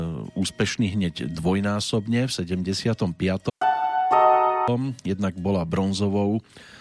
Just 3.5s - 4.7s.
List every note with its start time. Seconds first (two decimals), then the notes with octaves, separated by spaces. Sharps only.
3.61 F#5 A5
4.11 F#4 A4 D#5 A#5